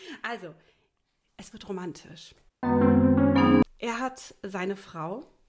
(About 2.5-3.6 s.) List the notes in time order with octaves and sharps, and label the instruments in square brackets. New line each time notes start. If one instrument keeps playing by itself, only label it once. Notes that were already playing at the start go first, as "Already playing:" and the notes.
[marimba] F#2 D#3 G#3 [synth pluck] B3
[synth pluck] C4
C#4
[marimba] F#3 B3 D#4 G#4 [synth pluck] C4